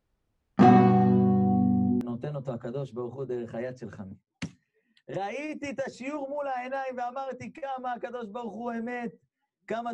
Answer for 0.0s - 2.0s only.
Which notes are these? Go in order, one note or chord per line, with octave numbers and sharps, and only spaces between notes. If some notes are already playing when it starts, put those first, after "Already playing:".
G2 B2 F#4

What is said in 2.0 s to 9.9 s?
נותן אותו הקדוש ברוך הוא דרך היד של חמי. ראיתי את השיעור מול העיניים ואמרתי כמה הקדוש ברוך הוא אמת, כמה